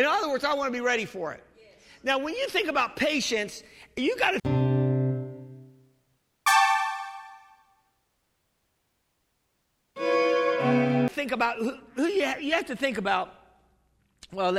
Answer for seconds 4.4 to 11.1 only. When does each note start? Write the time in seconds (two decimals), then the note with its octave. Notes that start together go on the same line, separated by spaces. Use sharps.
4.45 C3 D4
6.46 G5 A5 C#6 D6
9.98 E4 F4 B4 C#5
10.59 C#3 B3 E5 G5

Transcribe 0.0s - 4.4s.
other words, I want to be ready for it. Now, when you think about patience, you got to